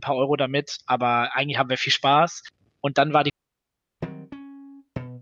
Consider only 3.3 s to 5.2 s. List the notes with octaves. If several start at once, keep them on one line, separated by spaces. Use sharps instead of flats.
D#3 F#3 G3 C4
C#4
B2